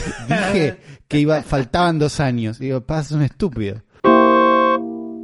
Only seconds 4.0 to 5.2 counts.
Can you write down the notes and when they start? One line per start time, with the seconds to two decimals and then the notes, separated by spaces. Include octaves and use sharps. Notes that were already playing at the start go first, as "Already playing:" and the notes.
4.05 A#3 E4 G4 C5 C#6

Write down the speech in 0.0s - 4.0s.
dije que iba, faltaban dos años. Y digo, pasa un estúpido.